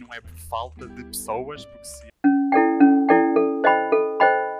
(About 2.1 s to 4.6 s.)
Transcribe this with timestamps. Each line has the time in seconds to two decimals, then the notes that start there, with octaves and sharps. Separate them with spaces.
2.24 C#4
2.52 E4 A4 D5 G5
2.80 C#4
3.09 E4 A4 D5 G5
3.36 A4
3.64 C5 D#5 G5 B5
3.92 A4
4.20 C5 D#5 G5 B5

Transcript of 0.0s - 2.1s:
não é por falta de pessoas, porque se